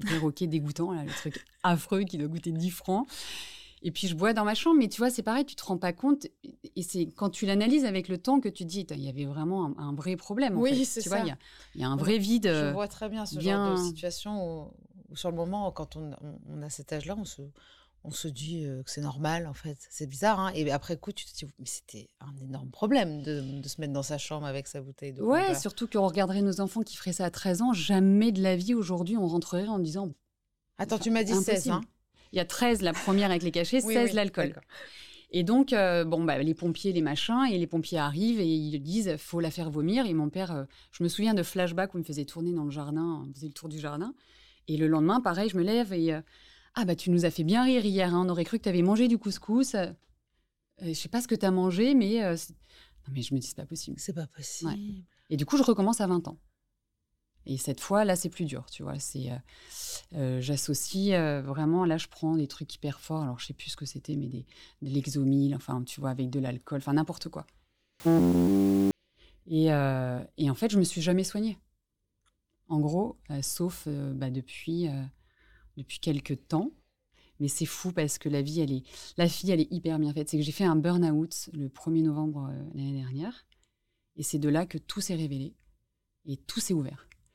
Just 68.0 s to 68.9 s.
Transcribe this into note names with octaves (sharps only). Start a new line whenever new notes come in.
E3
F2
F2
G2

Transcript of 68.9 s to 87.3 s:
Et, et en fait, je me suis jamais soignée. En gros, sauf bah, depuis, depuis quelques temps. Mais c'est fou parce que la vie, elle est, la fille, elle est hyper bien faite. C'est que j'ai fait un burn-out le 1er novembre euh, l'année dernière. Et c'est de là que tout s'est révélé. Et tout s'est ouvert.